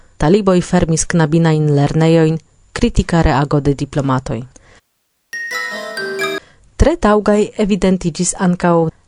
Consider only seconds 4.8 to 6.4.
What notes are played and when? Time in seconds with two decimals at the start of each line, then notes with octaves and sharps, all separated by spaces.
5.33 A#6
5.51 B4 F5 G#5 E6 A#6 B6
5.71 G#3 A3 C4
5.97 D#2 G6
6.19 D#2 E5 G#5 D#6 G#6 D7